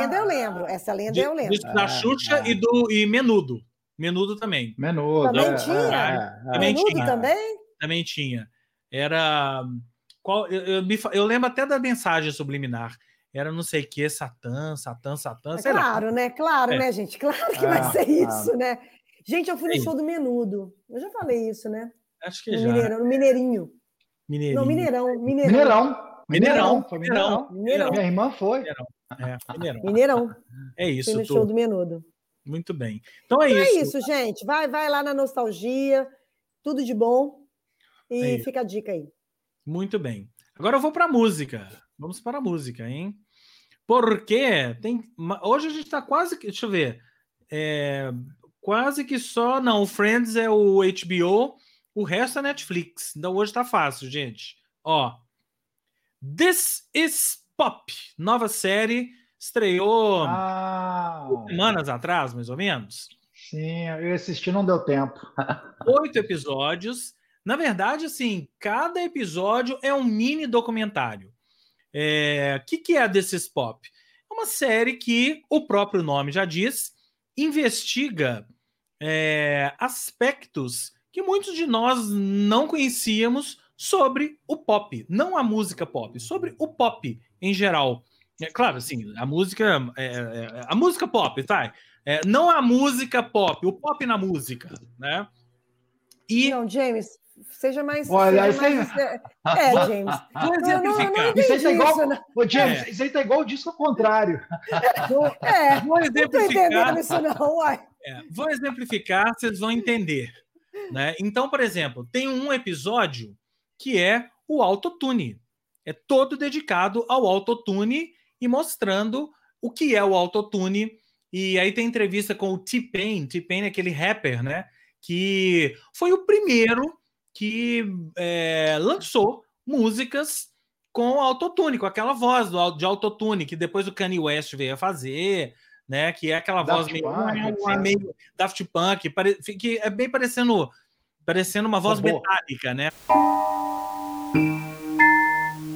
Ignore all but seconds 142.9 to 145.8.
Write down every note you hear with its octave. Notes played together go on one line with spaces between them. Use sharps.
D4 D#5 G5 A5 B5
D#3 D7 E7
A#5 A6 C7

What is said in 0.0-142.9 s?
lenda eu lembro. Essa lenda de, eu lembro. Da é, Xuxa é. e do e Menudo. Menudo também. Menudo. Também é, tinha? É, também Menudo tinha. também? Também tinha. Era. Qual, eu, eu, me, eu lembro até da mensagem subliminar era não sei o que, Satã, Satã, Satã, é claro, lá. né? Claro, é. né, gente? Claro que vai ser isso, né? Gente, eu fui no show do Menudo. Eu já falei isso, né? Acho que no já. Mineirão, no Mineirinho. Mineirinho. Não, Mineirão. Mineirão. Mineirão. Mineirão. Foi Mineirão. Mineirão. Minha irmã foi. Mineirão. É, Mineirão. Mineirão. É isso. Foi no show do Menudo. Muito bem. Então é então isso. É isso, gente. Vai, vai lá na nostalgia. Tudo de bom. E é fica a dica aí. Muito bem. Agora eu vou para a música. Vamos para a música, hein? Porque tem. Hoje a gente está quase que. Deixa eu ver. É, quase que só. Não, o Friends é o HBO, o resto é Netflix. Então hoje tá fácil, gente. Ó. This is Pop, nova série, estreou ah. semanas atrás, mais ou menos. Sim, eu assisti, não deu tempo. Oito episódios. Na verdade, assim, cada episódio é um mini documentário. O é, que, que é desses Pop? É uma série que o próprio nome já diz, investiga é, aspectos que muitos de nós não conhecíamos sobre o pop, não a música pop, sobre o pop em geral. É claro, assim, a música, é, é, a música pop, tá? É, não a música pop, o pop na música, né? E não, James, seja mais. Olha, seja mais... É, é, James. Vou exemplificar. Não, não, não isso aí tá igual. Isso, Ô, James, é. isso aí tá igual o disco ao contrário. É, vou exemplificar. Não tô isso, não, uai. É, vou exemplificar, vocês vão entender. Né? Então, por exemplo, tem um episódio que é o autotune. É todo dedicado ao autotune e mostrando o que é o autotune. E aí tem entrevista com o T-Pain. T-Pain é aquele rapper, né? Que foi o primeiro que é, lançou músicas com autotune, com aquela voz do, de autotune, que depois o Kanye West veio a fazer, né? Que é aquela Daft voz meio, Punk, meio Daft Punk, que é bem parecendo, parecendo uma voz Robô. metálica, né?